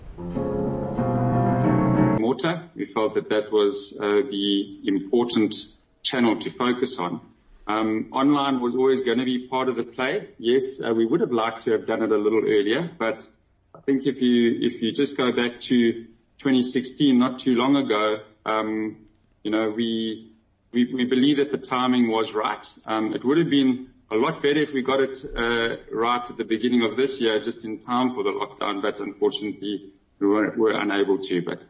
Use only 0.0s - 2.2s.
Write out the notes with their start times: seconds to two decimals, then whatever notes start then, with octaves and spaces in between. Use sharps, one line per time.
0.18 F2
0.34 C#3 F3 G#3 C#4
0.51 F2
0.66 C#3 F3 G#3 C#4
0.82 C2
0.98 B2 G3 C4 F4
1.15 C2
1.30 B2 G3 C4 F4
1.46 C3
1.62 D#3 F#3 A3 C#4
1.78 C3
1.94 D#3 F#3 A3 C#4